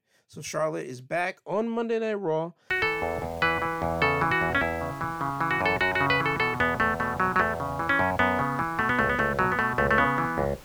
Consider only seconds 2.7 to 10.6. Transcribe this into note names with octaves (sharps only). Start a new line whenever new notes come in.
F#4
E3 A4
E2
E2
E3 B4
E3
E2
C#3 A4
E3
F#4
E2
C#4
E2 E4
C#3
E3
C#3
E3
F#4
F#2 A4
F#2 F#4
F#4
C#3
B4
E3
A4
B2 A4
E2 B3
E2 A3
B2 A3
B2 F#3
F#3
E2 A3
C#3
E3
C#4
F#2
F#2 B3
C#3
E3
B2 A3
B3
C#2 A3
B3
C#2 A3
B2 F#3
B3
B2 A3
C#2 A3
A3
C#3 B3
E3
C#2